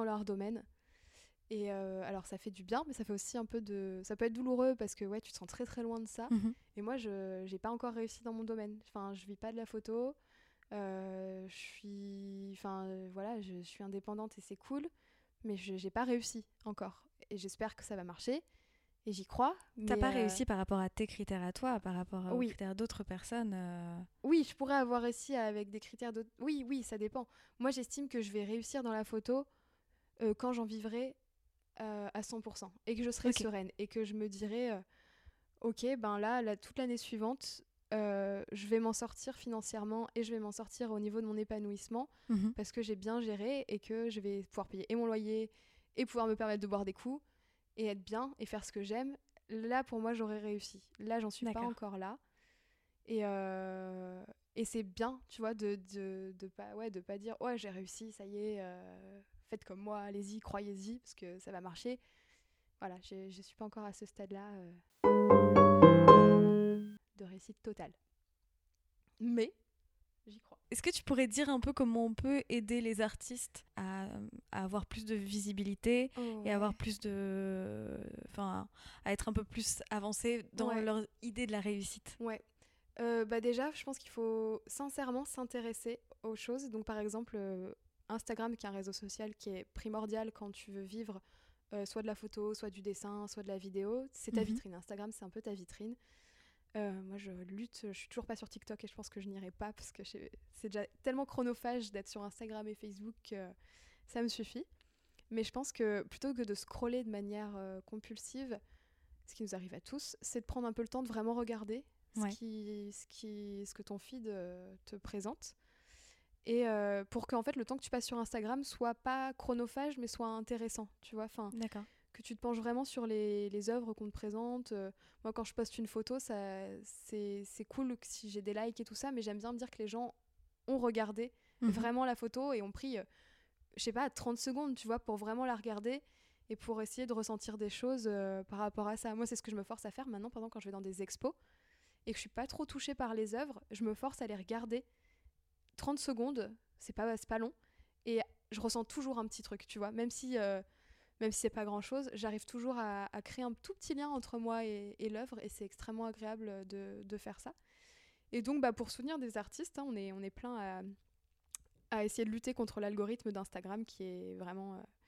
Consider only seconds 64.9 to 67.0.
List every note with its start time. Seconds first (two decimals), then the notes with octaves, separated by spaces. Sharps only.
65.04 G#3 B4 B5
65.30 G2 C5 C6
65.56 G2 C#5 C#6
65.82 E3 C5 C6
66.08 G#3 C5 C6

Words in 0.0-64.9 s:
leur domaine. Et euh, alors ça fait du bien, mais ça fait aussi un peu de... Ça peut être douloureux parce que ouais, tu te sens très très loin de ça. mhm. Et moi, je n'ai pas encore réussi dans mon domaine. Enfin, je vis pas de la photo. Euh, je suis... Enfin, voilà, je, je suis indépendante et c'est cool. Mais je n'ai pas réussi encore. Et j'espère que ça va marcher. Et j'y crois. T'as pas euh, réussi par rapport à tes critères à toi, par rapport aux Oui. critères d'autres personnes. euh, Oui, je pourrais avoir réussi avec des critères de... Oui, oui, ça dépend. Moi, j'estime que je vais réussir dans la photo euh, quand j'en vivrai à 100% et que je serai sereine et que je me dirai, ok, ben là, là, toute l'année suivante, je vais m'en sortir financièrement et je vais m'en sortir au niveau de mon épanouissement mhm. parce que j'ai bien géré et que je vais pouvoir payer et mon loyer et pouvoir me permettre de boire des coups et être bien et faire ce que j'aime. Là, pour moi, j'aurais réussi. Là, j'en suis pas encore là. Et, euh, et c'est bien, tu vois, de, de, de pas, ouais, de pas dire, ouais, j'ai réussi, ça y est, euh, faites comme moi, allez-y, croyez-y, parce que ça va marcher. Voilà, je suis pas encore à ce stade-là euh,